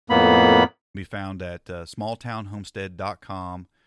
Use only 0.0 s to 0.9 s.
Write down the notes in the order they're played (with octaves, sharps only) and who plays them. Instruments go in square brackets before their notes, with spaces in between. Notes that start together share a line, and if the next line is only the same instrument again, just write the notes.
[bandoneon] F2 A2 A#3 B3 B5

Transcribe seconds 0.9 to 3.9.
be found at smalltownhomestead.com